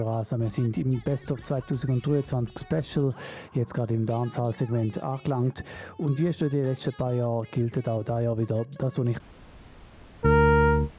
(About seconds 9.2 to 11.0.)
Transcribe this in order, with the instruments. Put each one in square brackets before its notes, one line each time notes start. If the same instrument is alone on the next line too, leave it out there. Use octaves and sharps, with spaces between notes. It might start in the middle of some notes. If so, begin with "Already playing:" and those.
[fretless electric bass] D2 [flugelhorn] A#4